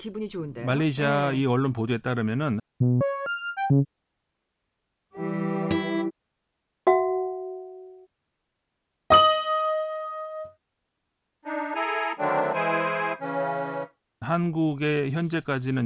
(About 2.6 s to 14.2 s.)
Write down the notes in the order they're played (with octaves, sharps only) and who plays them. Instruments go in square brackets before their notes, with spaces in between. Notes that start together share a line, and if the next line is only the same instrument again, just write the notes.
[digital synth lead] B2
C#5
F6
G5
C#3
[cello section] E3 G3 G4
[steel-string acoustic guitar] E4
[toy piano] F#4 E5 F#5
[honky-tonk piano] D#5 D#6 F#7
[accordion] D4 D#4
E4 G#4 A4 G#5 A#5
D3 D#3 F#3 A3 C4 D4
E3 G#3 E4 G#4 C5 G#5
C#3 E3 C#4